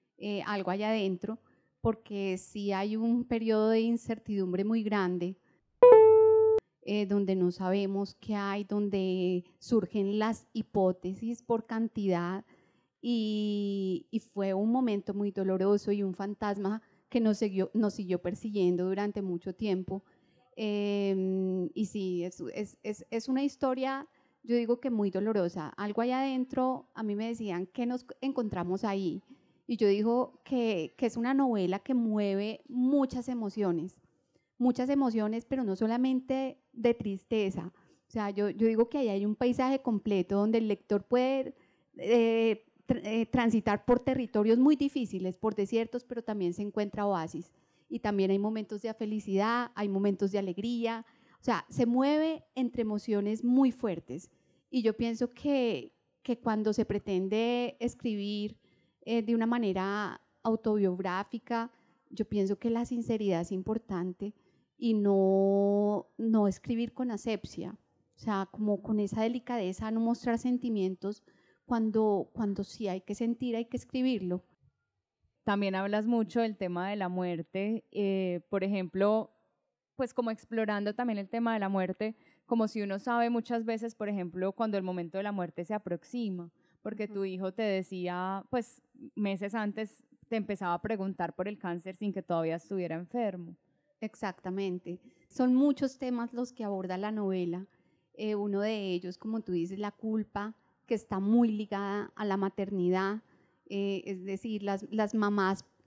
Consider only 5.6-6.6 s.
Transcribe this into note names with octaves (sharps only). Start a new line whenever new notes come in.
B4
A4